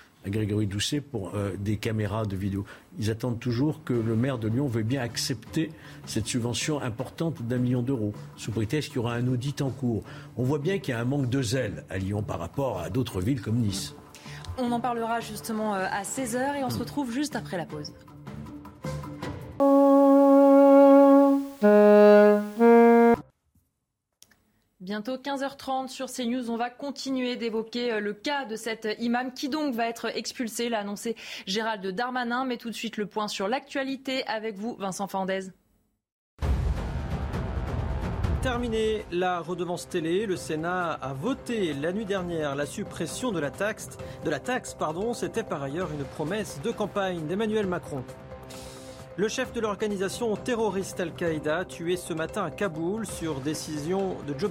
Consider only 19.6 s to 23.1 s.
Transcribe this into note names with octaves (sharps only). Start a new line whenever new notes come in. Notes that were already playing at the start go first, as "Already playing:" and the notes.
Already playing: C#4
G#3
A#3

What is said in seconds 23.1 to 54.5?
Bientôt 15h30 sur CNews, on va continuer d'évoquer le cas de cet imam qui donc va être expulsé, l'a annoncé Gérald Darmanin. Mais tout de suite le point sur l'actualité avec vous, Vincent Fandez. Terminé la redevance télé, le Sénat a voté la nuit dernière la suppression de la taxe. De la taxe, pardon, c'était par ailleurs une promesse de campagne d'Emmanuel Macron. Le chef de l'organisation terroriste Al-Qaïda tué ce matin à Kaboul sur décision de Joe